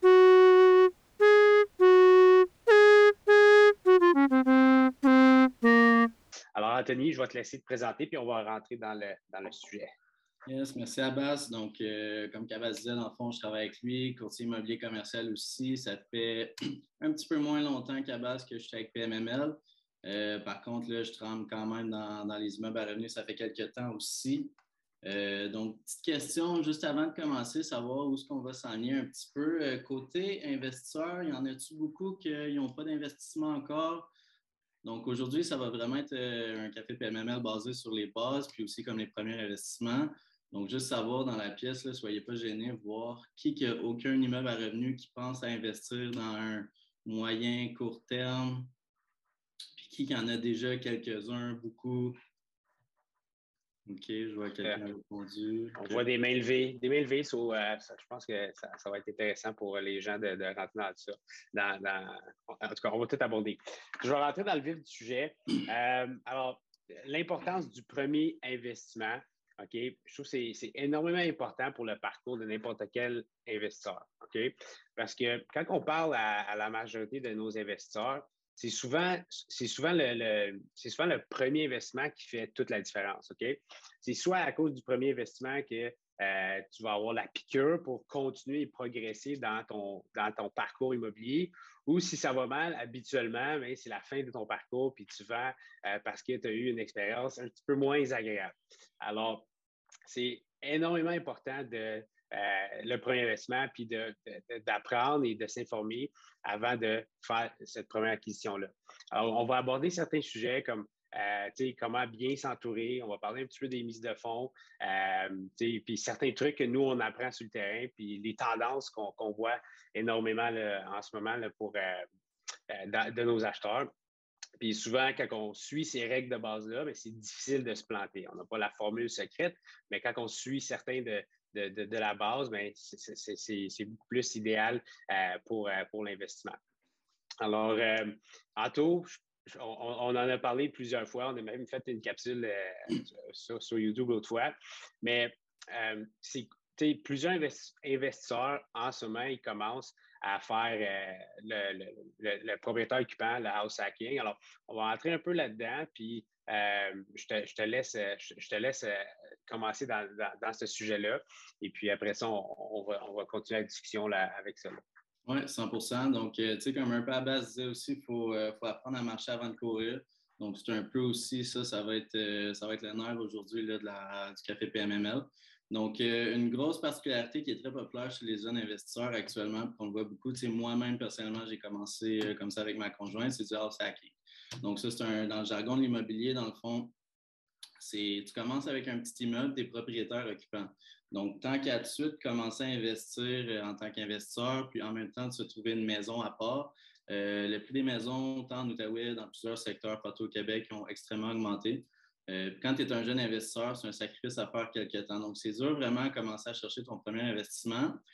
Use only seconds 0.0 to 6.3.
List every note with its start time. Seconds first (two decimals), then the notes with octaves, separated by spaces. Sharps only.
0.03 F#4
1.20 G#4
1.80 F#4
2.67 A#4
2.71 G#4
3.27 G#4
3.86 F#4
4.01 F4
4.15 C#4
4.30 C4
4.45 C4
5.03 C#4
5.07 C4
5.63 A#3